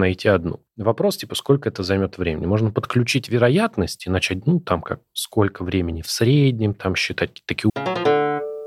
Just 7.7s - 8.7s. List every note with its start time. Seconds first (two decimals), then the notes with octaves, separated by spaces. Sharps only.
7.76 C#3
7.86 F#3
7.95 F3
8.05 D3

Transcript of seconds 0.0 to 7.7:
найти одну. Вопрос, типа, сколько это займет времени? Можно подключить вероятность и начать, ну, там, как, сколько времени в среднем, там, считать такие